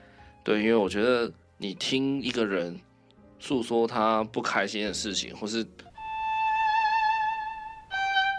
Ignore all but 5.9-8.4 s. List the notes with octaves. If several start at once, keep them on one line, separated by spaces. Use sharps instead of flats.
A5
G5